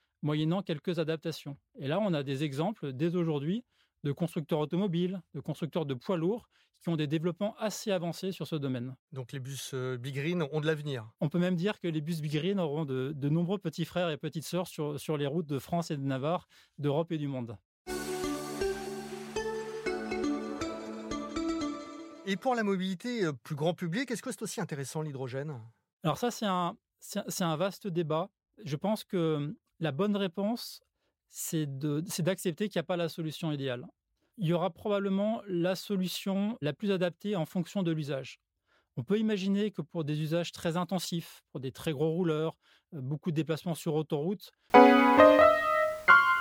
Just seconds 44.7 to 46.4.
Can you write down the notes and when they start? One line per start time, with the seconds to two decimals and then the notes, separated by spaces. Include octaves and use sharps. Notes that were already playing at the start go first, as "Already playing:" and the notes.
44.74 B3 C#4 G#4 B4 F#5
45.17 D4 C5 D#5
45.39 D#5 E5 E6
46.08 C6 C#6 F6 F#6 C7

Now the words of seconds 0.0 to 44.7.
moyennant quelques adaptations. Et là, on a des exemples dès aujourd'hui de constructeurs automobiles, de constructeurs de poids lourds qui ont des développements assez avancés sur ce domaine. Donc les bus euh, Big Green ont de l'avenir. On peut même dire que les bus Big Green auront de, nombreux petits frères et petites sœurs sur, sur les routes de France et de Navarre, d'Europe et du monde. Et pour la mobilité euh, plus grand public, est-ce que c'est aussi intéressant l'hydrogène? Alors ça, c'est un, c'est un vaste débat. Je pense que la bonne réponse, c'est d'accepter qu'il n'y a pas la solution idéale. Il y aura probablement la solution la plus adaptée en fonction de l'usage. On peut imaginer que pour des usages très intensifs, pour des très gros rouleurs, euh, beaucoup de déplacements sur autoroute,